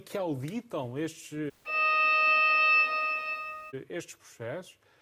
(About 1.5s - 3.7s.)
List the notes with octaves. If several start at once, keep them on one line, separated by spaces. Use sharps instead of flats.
D#5 E7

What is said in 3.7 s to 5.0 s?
estes processos.